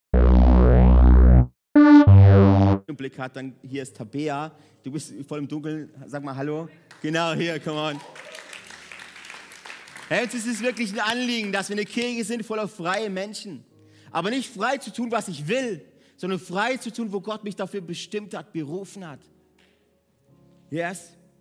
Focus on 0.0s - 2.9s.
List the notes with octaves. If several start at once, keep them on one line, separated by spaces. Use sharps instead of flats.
B1
D4
G2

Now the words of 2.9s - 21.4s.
im Blick hat, dann hier ist Tabea. Du bist voll im Dunkeln, sag mal Hallo. Genau, hier, come on. Hey, es ist wirklich ein Anliegen, dass wir eine Kirche sind voller freie Menschen. Aber nicht frei zu tun, was ich will, sondern frei zu tun, wo Gott mich dafür bestimmt hat, berufen hat. Yes?